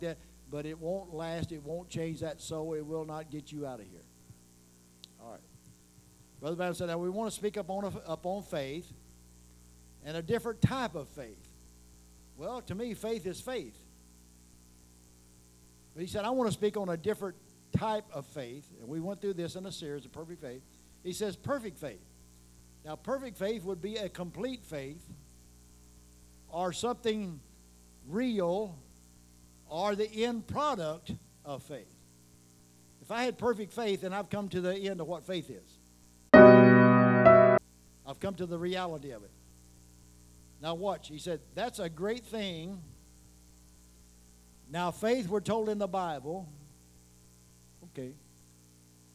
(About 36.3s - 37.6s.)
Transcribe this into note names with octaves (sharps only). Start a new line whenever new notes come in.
B2 G3 B3 D#5
E5